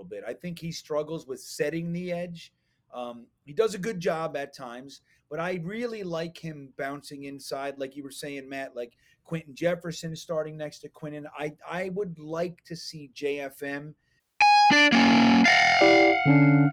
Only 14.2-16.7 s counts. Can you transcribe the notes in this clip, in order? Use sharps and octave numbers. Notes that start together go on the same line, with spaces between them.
G#5
D4 D5
A#3 C#4
F5 F#5 A6 A#6
E4 G4 D5
D3 C#4 D4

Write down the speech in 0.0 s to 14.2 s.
bit. I think he struggles with setting the edge. Um, he does a good job at times, but I really like him bouncing inside, like you were saying, Matt, like Quinton Jefferson starting next to Quinnen. I, I would like to see JFM